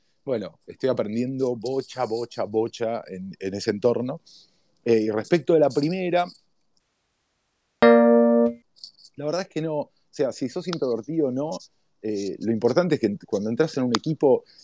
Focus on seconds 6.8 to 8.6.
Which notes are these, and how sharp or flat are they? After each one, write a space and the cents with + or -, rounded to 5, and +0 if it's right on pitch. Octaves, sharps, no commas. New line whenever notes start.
A#3 +15 A#4 +0 D5 +0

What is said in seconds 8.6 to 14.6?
la verdad es que no, o sea, si sos introvertido o no, eh, lo importante es que cuando entras en un equipo,